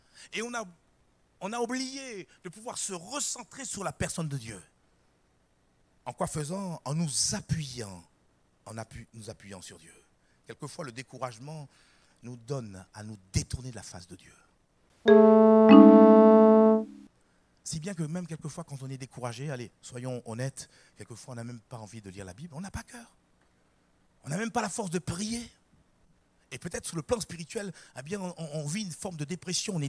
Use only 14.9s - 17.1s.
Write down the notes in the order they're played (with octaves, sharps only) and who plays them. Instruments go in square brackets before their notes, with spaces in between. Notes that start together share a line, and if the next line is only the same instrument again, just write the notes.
[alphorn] A3 [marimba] G#4
[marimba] G#3 C#4 D#4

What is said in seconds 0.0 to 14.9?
Et on a, oublié de pouvoir se recentrer sur la personne de Dieu. En quoi faisant En nous appuyant, en nous appuyant sur Dieu. Quelquefois, le découragement nous donne à nous détourner de la face de Dieu.